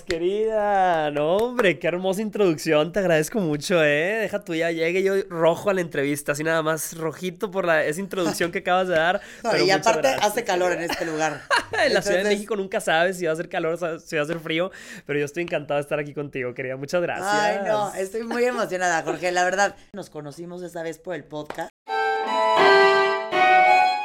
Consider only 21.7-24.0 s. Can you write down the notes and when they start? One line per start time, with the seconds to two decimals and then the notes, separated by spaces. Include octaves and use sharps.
21.88 A4 G5
22.23 A3 B5
22.56 G4
23.32 F#4 D#5
23.66 G#5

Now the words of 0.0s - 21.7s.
querida. No, hombre, qué hermosa introducción. Te agradezco mucho, ¿eh? Deja tú ya llegue yo rojo a la entrevista, así nada más rojito por la, esa introducción que acabas de dar. No, pero y aparte gracias. hace calor en este lugar. En la Ciudad de México nunca sabes si va a hacer calor o si va a hacer frío, pero yo estoy encantado de estar aquí contigo, querida. Muchas gracias. Ay, no, estoy muy emocionada, Jorge. La verdad, nos conocimos esa vez por el podcast.